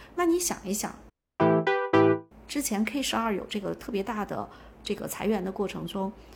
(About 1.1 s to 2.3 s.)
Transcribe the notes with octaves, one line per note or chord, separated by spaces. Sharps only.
A2 E3 E4 G4
G4 B4
A2 E3 G4 B4